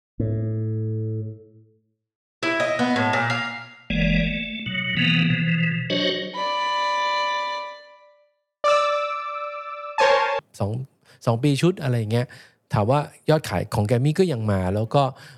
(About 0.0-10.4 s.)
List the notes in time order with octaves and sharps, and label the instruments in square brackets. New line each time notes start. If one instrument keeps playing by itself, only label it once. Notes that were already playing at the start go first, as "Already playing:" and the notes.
[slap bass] A2
[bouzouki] E4
D#5
B3
A2
A#2
F5
[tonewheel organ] F#1 E3 G#3 A#3 D5
A3
B2 F#3
B2 E3 F3 A#3 B3
B2 E3 F3
F#3 D4 F#4 C5 C#5 D#5
[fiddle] D5 B5
[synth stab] D5 D6 E6
A#4 C5 C#5 G#5 A5